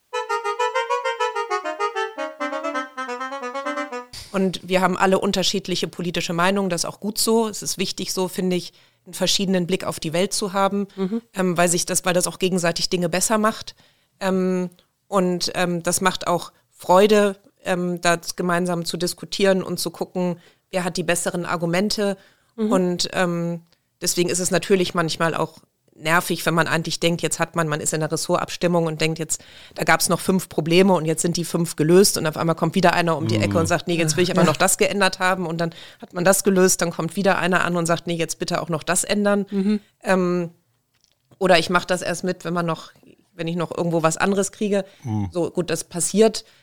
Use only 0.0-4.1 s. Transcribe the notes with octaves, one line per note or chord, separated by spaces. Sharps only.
A4 B4
G#4 A#4
G#4 A#4
A4 B4
A#4 C5
B4 C#5
A#4 C5
A4 B4
G#4 A#4
F#4 G#4
D#4 F4
G#4 A#4
G4 A4
C#4 D#4
C4 D4
C#4 D#4
D4 E4
C4 D4
C4
B3
C4
C#4
B3
C#4
C4 D4
C4 D4
B3